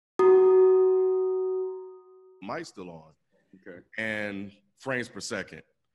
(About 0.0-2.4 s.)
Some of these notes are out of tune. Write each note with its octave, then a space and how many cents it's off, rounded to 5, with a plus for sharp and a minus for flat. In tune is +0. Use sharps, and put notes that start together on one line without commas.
F#4 +20 A#5 +0 D#6 -5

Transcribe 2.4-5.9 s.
Mic Still On?" Okay. and Frames Per Second,